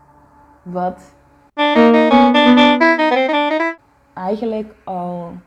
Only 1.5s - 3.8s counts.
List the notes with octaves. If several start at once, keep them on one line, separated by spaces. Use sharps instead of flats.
D4
A#3 D#4
D#4
B3 C#4
D4
B3
D4
E4
D#4
B3
C4
D#4
D4
D#4
E4